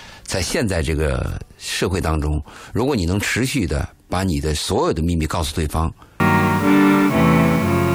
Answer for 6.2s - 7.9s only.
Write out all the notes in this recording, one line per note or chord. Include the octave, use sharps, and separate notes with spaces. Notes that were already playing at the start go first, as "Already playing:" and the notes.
Already playing: G2 D#3 F#3 A#3
D3 G3 A#3 D4
E2 C3 E3 A3 C#4
F#2 C#3 F3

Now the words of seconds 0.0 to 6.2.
在现在这个社会当中，如果你能持续的把你的所有的秘密告诉对方，